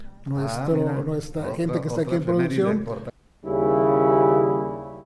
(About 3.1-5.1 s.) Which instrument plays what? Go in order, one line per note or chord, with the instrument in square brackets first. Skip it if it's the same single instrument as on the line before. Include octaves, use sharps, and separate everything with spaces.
[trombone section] D#2 C#3 G3 C#4 E4